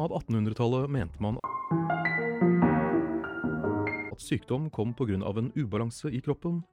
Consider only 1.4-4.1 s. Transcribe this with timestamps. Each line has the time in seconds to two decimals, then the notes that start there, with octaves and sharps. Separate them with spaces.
1.44 C6
1.71 E3
1.90 F5
2.05 B6
2.18 A#3
2.41 F3
2.62 D#2
2.93 E4
3.24 F6
3.43 D#2
3.64 G#2
3.87 C7